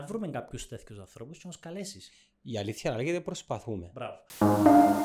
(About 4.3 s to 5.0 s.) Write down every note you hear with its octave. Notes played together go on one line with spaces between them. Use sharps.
G#2
D4 F5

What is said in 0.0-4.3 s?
βρούμε κάποιους τέτοιους ανθρώπους και να τους καλέσεις. Η αλήθεια να λέγεται προσπαθούμε; Μπράβο.